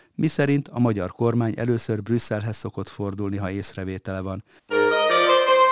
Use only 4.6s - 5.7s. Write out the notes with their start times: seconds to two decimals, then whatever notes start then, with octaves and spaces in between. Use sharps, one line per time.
4.70 G#2 A#4
4.90 D#5
5.08 F3 D5
5.27 C5
5.46 C5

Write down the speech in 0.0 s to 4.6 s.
miszerint a magyar kormány először Brüsszelhez szokott fordulni, ha észrevétele van,